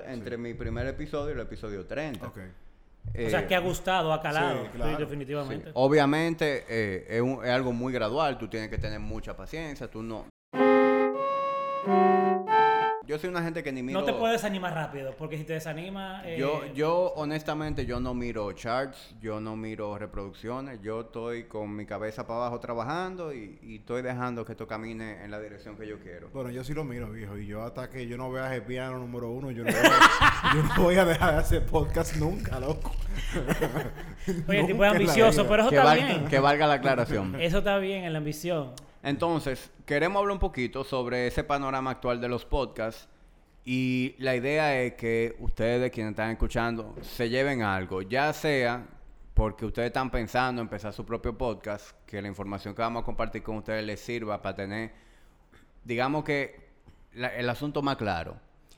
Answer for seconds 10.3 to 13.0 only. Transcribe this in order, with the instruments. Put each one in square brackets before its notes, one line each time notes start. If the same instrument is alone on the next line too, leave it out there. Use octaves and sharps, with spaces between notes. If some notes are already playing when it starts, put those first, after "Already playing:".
[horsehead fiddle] C4 G#4
C#5
G3 F#4
A4 G5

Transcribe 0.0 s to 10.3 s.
entre mi primer episodio y el episodio 30. Ok. Eh, o sea, que ha gustado, ha calado. sí, claro. Sí, definitivamente. Sí. Obviamente eh, es, un- es algo muy gradual, tú tienes que tener mucha paciencia, tú no...